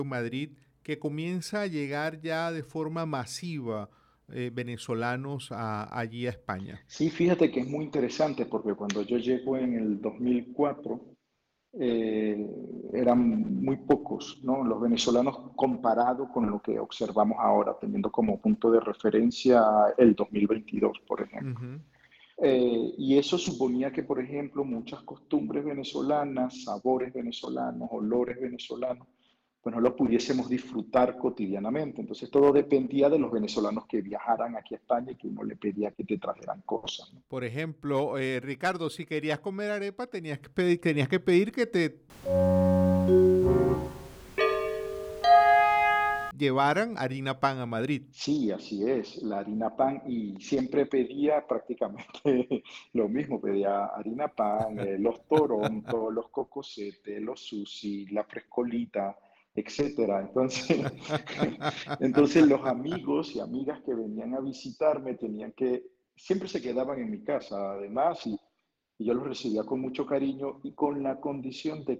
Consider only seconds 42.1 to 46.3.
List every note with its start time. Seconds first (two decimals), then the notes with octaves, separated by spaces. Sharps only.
42.26 F#2 C#5
43.08 F#4
43.42 D#2 C3
44.38 G4 A4 D#5
45.24 G#4 F5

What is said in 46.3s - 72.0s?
llevaran harina pan a Madrid. Sí, así es, la harina pan y siempre pedía prácticamente lo mismo, pedía harina pan, eh, los torontos, los cocosetes, los sushi, la frescolita, etcétera. Entonces, entonces los amigos y amigas que venían a visitarme tenían que, siempre se quedaban en mi casa, además, y, yo los recibía con mucho cariño y con la condición de